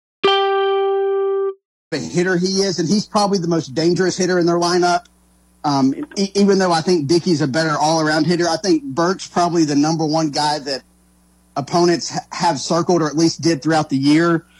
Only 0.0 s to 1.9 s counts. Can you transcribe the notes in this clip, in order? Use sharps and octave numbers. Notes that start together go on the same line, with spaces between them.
G4 G5